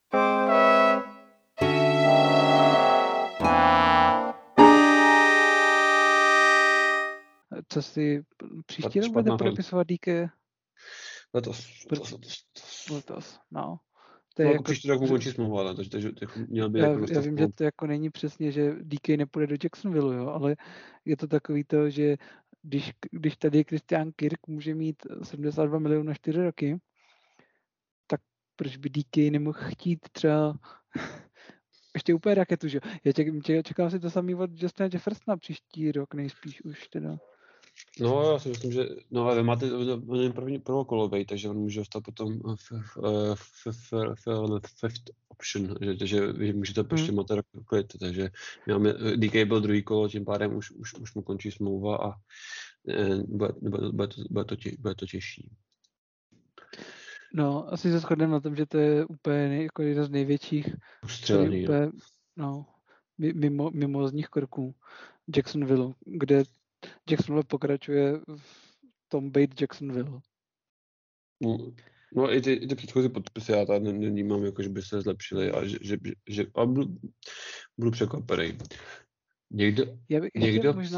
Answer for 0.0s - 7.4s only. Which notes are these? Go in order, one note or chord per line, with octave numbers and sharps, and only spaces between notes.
G#3 C4 C5 D6
B4 C#5 E5
D3 C#4 F#4 E5
F#3 G#3 A#3 C4
E2 E3 A#3 C4 D4 G#5
D4 G4 G#4 D#5 A#5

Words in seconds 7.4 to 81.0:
co si příští rok bude podepisovat DK? Letos. Letos, letos. letos no. To je no, jako, příští rok končí smlouva, takže, takže jako měl by já, jako já vím, že to jako není přesně, že DK nepůjde do Jacksonville, jo, ale je to takový to, že když, když tady Christian Kirk může mít 72 milionů na 4 roky, tak proč by DK nemohl chtít třeba ještě úplně raketu, že Já ček, čekám si to samý od Justina Jeffersona příští rok nejspíš už teda. No, já si myslím, že no, ale máte on první prvokolovej, takže on může dostat potom fifth option, že, že vy můžete prostě máte klid, takže máme, DK byl druhý kolo, tím pádem už, už, už mu končí smlouva a bude, bude, bude, to, bude, to, tě, bude to těžší. No, asi se shodneme na tom, že to je úplně jako jeden z největších Ustřelený, úplně, no, mimo, mimo z nich kroků Jacksonville, kde Jacksonville pokračuje v tom být Jacksonville. No, no i ty, i ty předchozí podpisy já tady nevnímám, jako, že by se zlepšily a že, že, že a budu, budu překvapený. Někdo, já bych, někdo možná...